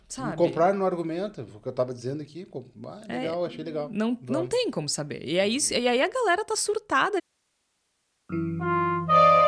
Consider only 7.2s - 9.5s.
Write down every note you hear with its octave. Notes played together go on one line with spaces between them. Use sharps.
F#2 E3
F4
C5 D5 D#5 F5